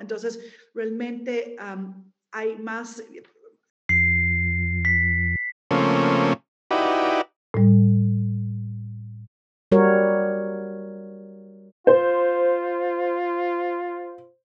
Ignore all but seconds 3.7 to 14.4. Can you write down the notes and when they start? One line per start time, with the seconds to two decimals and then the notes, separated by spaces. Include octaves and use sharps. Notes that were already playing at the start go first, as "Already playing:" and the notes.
3.89 F2 C7
4.85 B6
5.71 C#3 F3 A3 A#3 C4 C#4
6.71 D#4 E4 F#4 G4 B4 D5
7.54 A2 G3
9.72 G3 F#4 A#4 C#5
11.87 F4 C5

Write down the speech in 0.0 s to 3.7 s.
Entonces, realmente hay más,